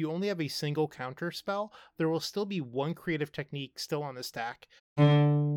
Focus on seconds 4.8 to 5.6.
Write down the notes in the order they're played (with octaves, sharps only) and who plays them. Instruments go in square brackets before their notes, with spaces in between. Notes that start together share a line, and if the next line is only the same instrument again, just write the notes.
[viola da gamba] D3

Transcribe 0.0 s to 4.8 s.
you only have a single counter spell, there will still be one creative technique still on the stack.